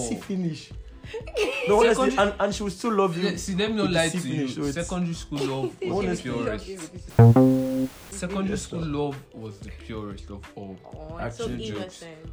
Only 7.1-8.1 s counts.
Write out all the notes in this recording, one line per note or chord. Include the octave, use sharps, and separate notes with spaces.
A#2
C3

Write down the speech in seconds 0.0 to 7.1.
see finish no honestly Secondary- and, and she will still love you See, let me not lie to you. so Secondary school love was the purest.